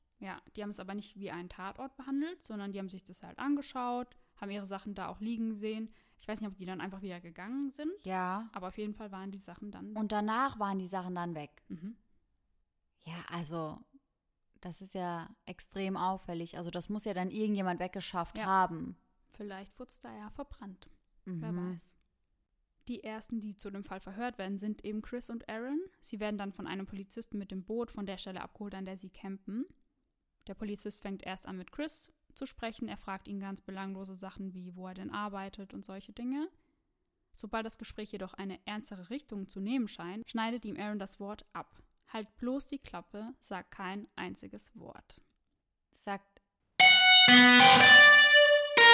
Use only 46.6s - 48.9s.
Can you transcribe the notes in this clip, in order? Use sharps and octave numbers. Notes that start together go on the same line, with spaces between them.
F#5
B3
B3 G5
D5
A#4